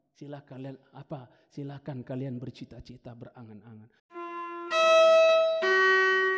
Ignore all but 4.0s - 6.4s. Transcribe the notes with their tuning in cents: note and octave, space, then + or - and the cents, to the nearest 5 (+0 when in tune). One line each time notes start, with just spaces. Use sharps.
F4 -30
E5 -25
F#4 +40